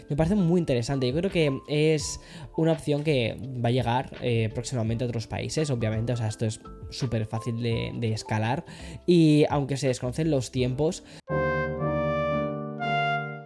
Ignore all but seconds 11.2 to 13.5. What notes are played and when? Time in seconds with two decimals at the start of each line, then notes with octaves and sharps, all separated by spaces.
11.29 D#2 D3 G3 A#3 D#4 C5
11.80 D#2 D3 G3 A#3 D#4 D5
12.31 D3 A3 D4 G4 A#4
12.81 D3 A3 D4 G4 A#4 F5